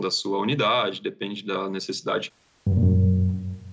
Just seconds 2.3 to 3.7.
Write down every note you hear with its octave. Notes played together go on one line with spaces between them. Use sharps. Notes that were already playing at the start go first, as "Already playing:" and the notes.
G2
F#2
A#2
F#2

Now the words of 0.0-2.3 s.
da sua unidade, depende da necessidade